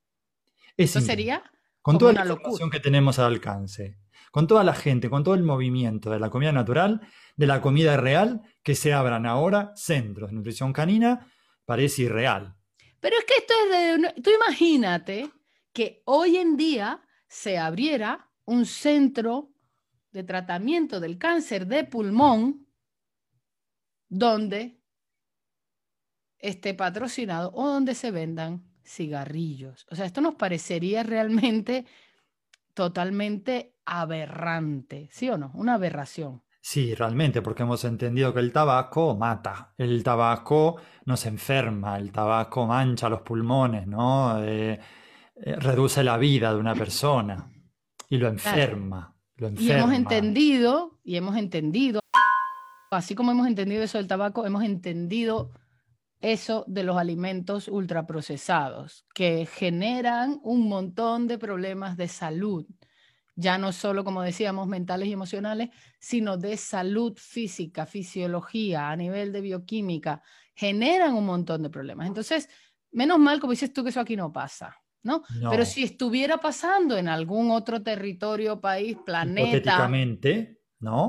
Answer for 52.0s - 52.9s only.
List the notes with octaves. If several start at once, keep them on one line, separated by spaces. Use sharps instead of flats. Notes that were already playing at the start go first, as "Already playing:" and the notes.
B5 C6 F#6 G#6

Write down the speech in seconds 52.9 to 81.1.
así como hemos entendido eso del tabaco, hemos entendido eso de los alimentos ultraprocesados, que generan un montón de problemas de salud, ya no solo, como decíamos, mentales y emocionales, sino de salud física, fisiología, a nivel de bioquímica, generan un montón de problemas. Entonces, menos mal, como dices tú, que eso aquí no pasa, ¿no? No, Pero si estuviera pasando en algún otro territorio, país, planeta, ¿no?